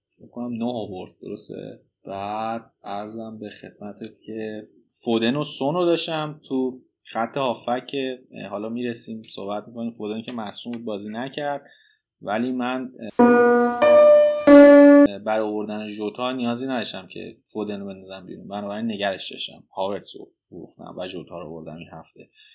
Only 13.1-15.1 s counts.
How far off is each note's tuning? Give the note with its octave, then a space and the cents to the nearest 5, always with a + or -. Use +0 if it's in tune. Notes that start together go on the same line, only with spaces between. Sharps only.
B3 -45
D5 +20
D4 -45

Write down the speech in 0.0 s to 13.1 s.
فکر کنم نه آورد درسته؟ بعد عرضم به خدمتت که فودن و سون رو داشتم تو خط هافک حالا می‌رسیم صحبت می‌کنیم. فودن که مصوم بازی نکرد. ولی من